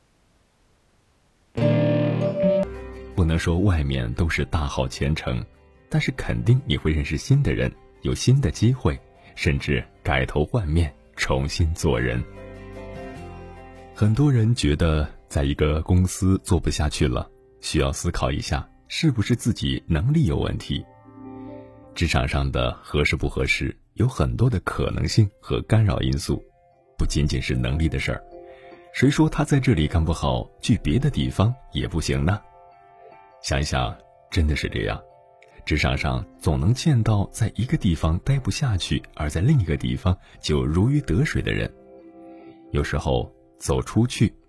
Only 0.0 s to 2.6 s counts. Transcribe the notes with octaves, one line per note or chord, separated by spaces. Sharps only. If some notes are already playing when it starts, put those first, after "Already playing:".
A#2 D#3 A#3 D4
D5
F#3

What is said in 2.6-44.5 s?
不能说外面都是大好前程，但是肯定你会认识新的人，有新的机会，甚至改头换面，重新做人。很多人觉得在一个公司做不下去了，需要思考一下。是不是自己能力有问题？职场上的合适不合适，有很多的可能性和干扰因素，不仅仅是能力的事儿。谁说他在这里干不好，去别的地方也不行呢？想一想，真的是这样。职场上总能见到在一个地方待不下去，而在另一个地方就如鱼得水的人。有时候走出去，